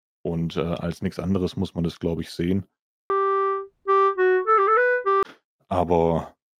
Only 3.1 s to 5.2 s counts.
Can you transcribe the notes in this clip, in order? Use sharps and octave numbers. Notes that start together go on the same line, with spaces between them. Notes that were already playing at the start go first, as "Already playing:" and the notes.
Already playing: G4
G4
F#4
A4
G4
A4
B4
G4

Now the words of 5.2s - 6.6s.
Aber